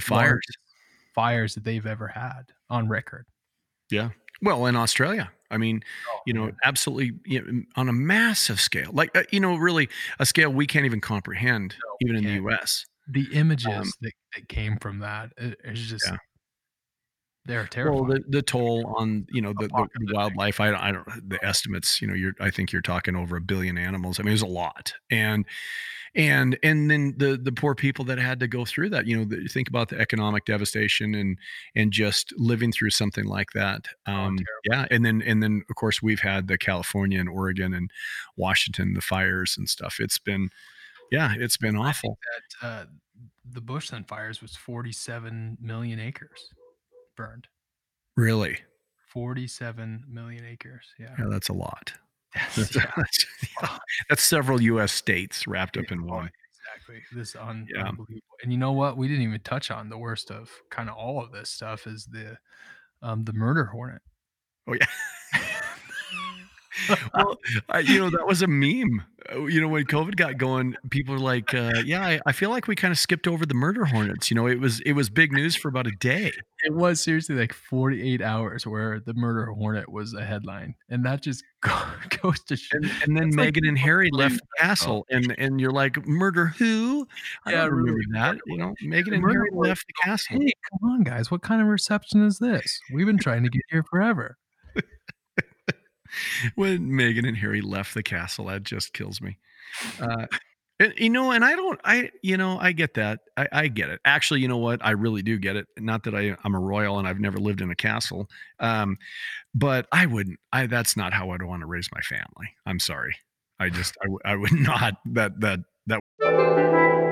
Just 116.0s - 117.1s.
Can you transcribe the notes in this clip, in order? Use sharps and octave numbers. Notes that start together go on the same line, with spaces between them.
D2 C3 E3 A4 D5
G4 C5
D4 G4
E4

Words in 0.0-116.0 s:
fires. fires that they've ever had on record. Yeah. Well, in Australia, I mean, Oh, you know, absolutely you know, on a massive scale, like uh, you know, really a scale we can't even comprehend, No, even in the U.S. the images um, that, that came from that it- it's just Yeah. They're terrible. Well, the, the toll on you know the, the, the wildlife. I, I don't the estimates. You know, you're I think you're talking over a billion animals. I mean, it's a lot, and and and then the the poor people that had to go through that. You know, the, think about the economic devastation and and just living through something like that. Oh, Um, yeah, and then and then of course we've had the California and Oregon and Washington the fires and stuff. It's been yeah, it's been awful. that uh, the Bushland fires was 47 million acres burned. Really, 47 million acres. Yeah. yeah, that's a lot. That's, That's, yeah. that's, that's several U.S. states wrapped up in one. Exactly. This un- unbelievable. And you know what? We didn't even touch on the worst of kind of all of this stuff is the um the murder hornet. Oh yeah. well, I, you know that was a meme. Uh, You know when COVID got going, people were like, uh, "Yeah, I, I feel like we kind of skipped over the murder hornets." You know, it was it was big news for about a day. It was seriously like 48 hours where the murder hornet was a headline. And that just goes to show. And, and then It's like Meghan and Harry left the castle, and and you're like, "Murder who?" I Yeah, remember really. that. You know, Meghan The and Harry left the castle. Hey, come on, guys. What kind of reception is this? We've been trying to get here forever. when Meghan and Harry left the castle, that just kills me. Uh, and, you know, and I don't, I, you know, I get that. I, I get it. Actually, you know what? I really do get it. Not that I, I'm a royal and I've never lived in a castle, um, but I wouldn't. I that's not how I'd want to raise my family. I'm sorry. I just, I would not. That that that